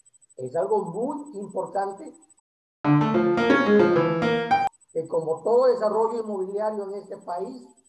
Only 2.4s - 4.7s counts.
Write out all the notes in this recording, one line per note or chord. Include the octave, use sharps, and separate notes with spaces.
D3
A3
F3
A#3
C#4
G#3
F3
E3
A#3
G5